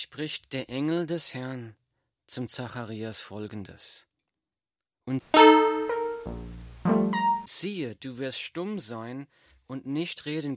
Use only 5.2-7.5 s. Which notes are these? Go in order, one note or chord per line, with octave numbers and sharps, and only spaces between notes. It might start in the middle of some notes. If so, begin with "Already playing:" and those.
D#4 A4
A#4
A#1
F3 G3 A3
A#5